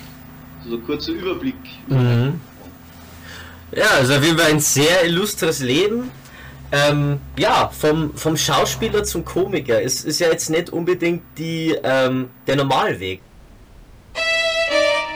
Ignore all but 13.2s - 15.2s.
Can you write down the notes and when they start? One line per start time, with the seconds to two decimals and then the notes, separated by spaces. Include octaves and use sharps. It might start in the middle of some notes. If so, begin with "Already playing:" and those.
14.16 E5
14.69 D#4 D5